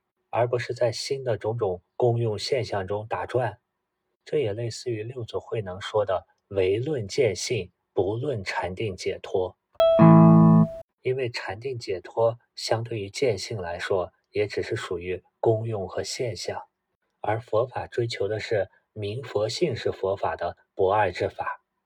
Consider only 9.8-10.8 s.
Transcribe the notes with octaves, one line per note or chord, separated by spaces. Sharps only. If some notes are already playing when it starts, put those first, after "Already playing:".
Already playing: E5
A2 E3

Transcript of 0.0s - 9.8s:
而不是在心的种种功用现象中打转。这也类似于六祖慧能说的：“唯论见性，不论禅定解脱。”